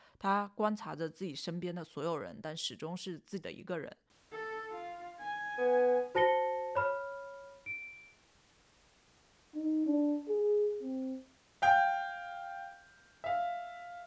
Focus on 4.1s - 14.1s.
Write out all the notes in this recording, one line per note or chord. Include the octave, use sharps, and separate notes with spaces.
A4
F4
G#5
B3
F#4 C5 A5 A#6 C#7 G7
C#5 B5 F6
D7
D#4
D4
G#4
C4
F5 G5 G6
E5 F5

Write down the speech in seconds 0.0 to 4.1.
他观察着自己身边的所有人，但始终是自己的一个人。